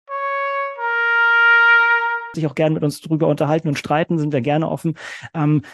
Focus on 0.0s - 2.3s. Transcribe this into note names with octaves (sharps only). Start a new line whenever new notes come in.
C#5
A#4